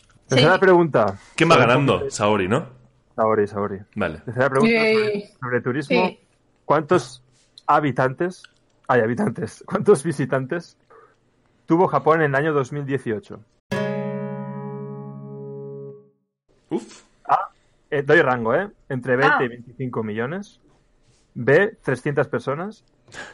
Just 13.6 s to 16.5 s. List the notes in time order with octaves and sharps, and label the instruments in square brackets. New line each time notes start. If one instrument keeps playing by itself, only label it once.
[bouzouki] C#3 F3 G#3 [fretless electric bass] G3